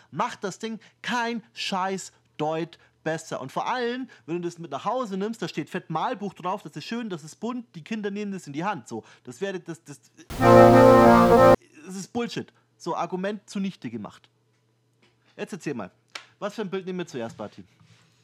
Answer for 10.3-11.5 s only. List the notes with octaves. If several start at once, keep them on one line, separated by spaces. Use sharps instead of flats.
A#2 F3 C4
C4
A#3
A#3
A#2 F3 C4